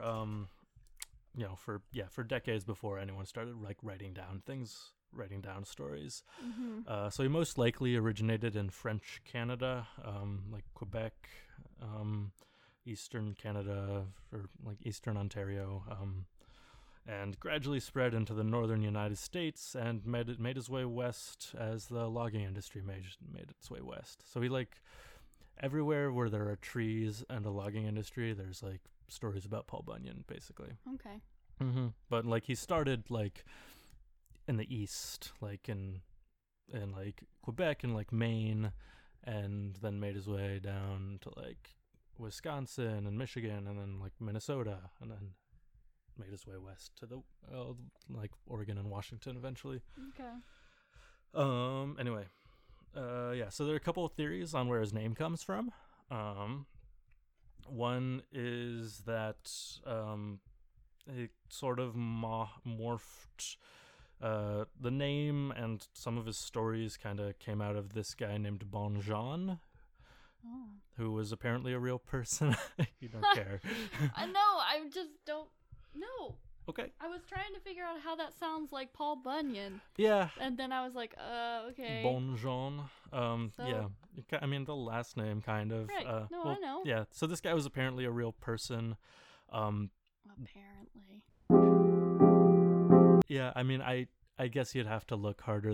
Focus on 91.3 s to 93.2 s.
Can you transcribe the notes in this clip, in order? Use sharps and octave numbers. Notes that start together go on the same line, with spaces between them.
F3 G#3 C4 G4
F3 G#3 C4 G4
F3 G#3 C4 G4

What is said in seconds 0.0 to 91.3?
Um, you know, for yeah, for decades before anyone started like writing down things, writing down stories. hmm Uh, so he most likely originated in French Canada, um, like Quebec, um, Eastern Canada, or like Eastern Ontario, um, and gradually spread into the northern United States and made it, made his way west as the logging industry made made its way west. So he like everywhere where there are trees and a logging industry, there's like stories about Paul Bunyan, basically. Okay. Mm-hmm. But like he started like in the east, like in in like Quebec and like Maine, and then made his way down to like Wisconsin and Michigan, and then like Minnesota, and then made his way west to the uh, like Oregon and Washington eventually. Okay. Um. Anyway, uh, yeah. So there are a couple of theories on where his name comes from. Um, one is that um, it sort of mo- morphed. Uh, the name and some of his stories kind of came out of this guy named Bon Jean, Oh. who was apparently a real person. you don't care. I know. I just don't. No. Okay. I was trying to figure out how that sounds like Paul Bunyan, Yeah. and then I was like, uh, okay. Bon Jean. Um, So- yeah. I mean, the last name, kind of. Right. Uh, No, I know. Yeah. So this guy was apparently a real person. Um, Apparently.